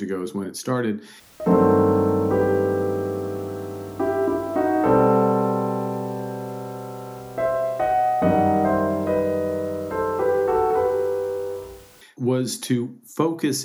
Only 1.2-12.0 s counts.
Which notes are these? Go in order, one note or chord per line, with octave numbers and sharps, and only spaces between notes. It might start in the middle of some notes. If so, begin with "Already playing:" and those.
D#5
G2 D#3 F#3 A3 C4 A4 C5
G4 B4
E4 G4
E4
D#4 F#4
B2 G3 C4 A4 C5
C5 E5
D#5 F#5
F#2 D#3 G3 D#5 F#5
C5 E5
B4 D#5
A4 C5
G4 B4
F#4 A4
A4
G4 B4